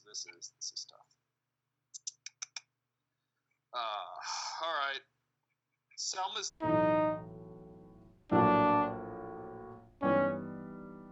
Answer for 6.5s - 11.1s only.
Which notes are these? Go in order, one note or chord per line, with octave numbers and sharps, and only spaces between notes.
B1 A2 E3 A3 D#4
A#1 A2 F#3 A#3 D4
G2 E3 G3 B3 C#4 D#4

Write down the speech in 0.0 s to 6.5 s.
this is this is tough. Uh, all right. Selma's